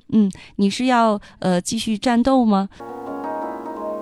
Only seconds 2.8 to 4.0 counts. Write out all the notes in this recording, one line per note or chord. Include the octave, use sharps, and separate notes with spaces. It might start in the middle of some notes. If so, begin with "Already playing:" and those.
Already playing: A#2 C#4
B3
G#3 C#4
D#4
A#2 E4
D#4
G#3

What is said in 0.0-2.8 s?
嗯，你是要呃继续战斗吗？